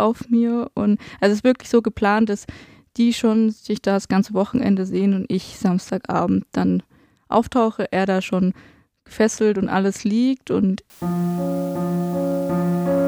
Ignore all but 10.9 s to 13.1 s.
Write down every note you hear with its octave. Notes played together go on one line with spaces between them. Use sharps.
F3
C#4
F3
C#4
F3
C#4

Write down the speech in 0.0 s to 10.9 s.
auf mir und also es ist wirklich so geplant, dass die schon sich das ganze Wochenende sehen und ich Samstagabend dann auftauche, er da schon gefesselt und alles liegt und